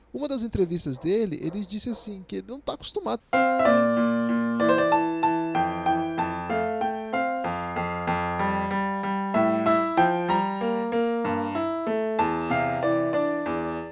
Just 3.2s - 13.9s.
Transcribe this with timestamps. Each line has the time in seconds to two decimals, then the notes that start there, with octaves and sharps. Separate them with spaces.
3.33 C4 F5
3.59 E5
3.65 A#2 D5
3.97 A#2
4.29 A#2
4.60 E3 D5
4.69 C5
4.78 D5
4.92 E3 A5
5.23 E3 A5
5.54 F2 G5
5.86 E3 G5
6.18 F2 A5
6.50 A3 F5
6.81 A3 G5
7.13 C4 F5
7.44 F2
7.76 F2
8.07 F2
8.39 G3
8.71 G3
9.03 G3
9.34 A2 E5
9.66 E4 E5
9.97 F3 G5
10.29 G3 A#5
10.61 A#3
10.92 A#3
11.25 G2
11.55 E4
11.87 A3
12.19 E2 A5
12.50 C3 F5
12.83 E3 D5
13.13 D4 D5
13.46 E2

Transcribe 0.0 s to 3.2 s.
Uma das entrevistas dele, ele disse assim que ele não está acostumado.